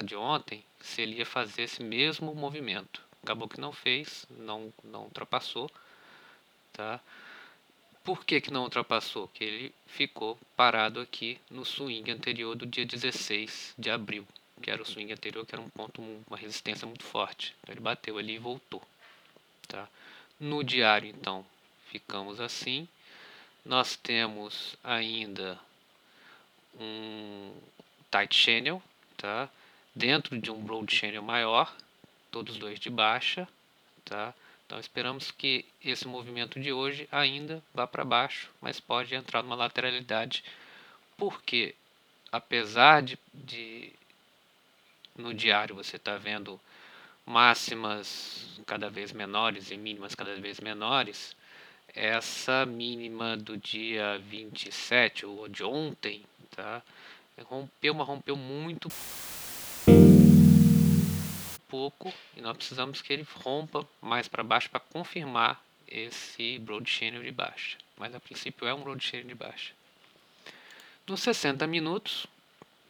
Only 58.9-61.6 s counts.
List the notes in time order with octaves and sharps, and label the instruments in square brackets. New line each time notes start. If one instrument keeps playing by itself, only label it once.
[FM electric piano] F#2 D#3 F3 G3 A#3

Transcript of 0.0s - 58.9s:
de ontem, se ele ia fazer esse mesmo movimento. Acabou que não fez, não, não ultrapassou. Tá? Por que, que não ultrapassou? Que ele ficou parado aqui no swing anterior do dia 16 de abril, que era o swing anterior, que era um ponto, uma resistência muito forte. Então ele bateu ali e voltou. Tá? No diário, então, ficamos assim. Nós temos ainda um tight channel, tá? Dentro de um broad channel maior, todos dois de baixa, tá? Então esperamos que esse movimento de hoje ainda vá para baixo, mas pode entrar numa lateralidade, porque apesar de, de no diário você está vendo máximas cada vez menores e mínimas cada vez menores, essa mínima do dia 27 ou de ontem tá? Rompeu, mas rompeu muito